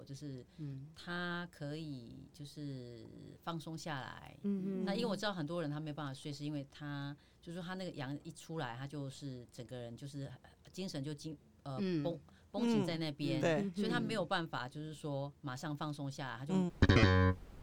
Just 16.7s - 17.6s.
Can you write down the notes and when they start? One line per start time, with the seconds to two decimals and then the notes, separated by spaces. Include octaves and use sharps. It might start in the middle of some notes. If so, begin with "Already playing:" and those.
16.82 F2
16.89 F#2
16.96 A2
17.03 F#2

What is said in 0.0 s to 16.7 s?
就是他可以就是放松下来。嗯嗯。那因为我知道很多人他没办法睡，是因为他就是说他那个阳一出来，他就是整个人就是精神就精呃崩。嗯绷紧在那边，对，所以他没有办法，就是说马上放松下来，他就